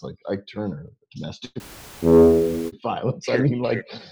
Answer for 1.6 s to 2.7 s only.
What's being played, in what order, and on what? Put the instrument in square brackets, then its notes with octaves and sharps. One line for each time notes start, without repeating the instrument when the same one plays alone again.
[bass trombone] E2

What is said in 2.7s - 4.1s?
violence. I mean like